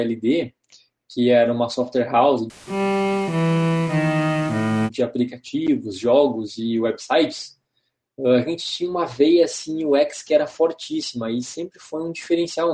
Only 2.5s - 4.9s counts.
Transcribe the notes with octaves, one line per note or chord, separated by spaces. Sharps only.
G3
E3
D#3
A2